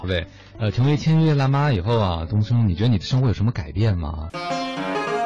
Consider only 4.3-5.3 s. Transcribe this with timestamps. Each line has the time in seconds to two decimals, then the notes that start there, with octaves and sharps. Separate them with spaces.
4.34 F3
4.50 C4
4.77 F#2
4.95 G#4
5.07 A#3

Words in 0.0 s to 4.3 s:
对，呃，成为签约辣妈以后啊，东升，你觉得你的生活有什么改变吗？